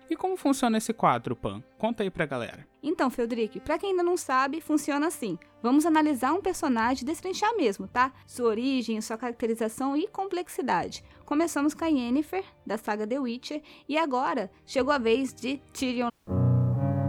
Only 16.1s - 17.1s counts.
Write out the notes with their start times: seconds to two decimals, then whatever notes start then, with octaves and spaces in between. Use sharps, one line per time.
16.28 F#2 B2
16.77 G2 C#3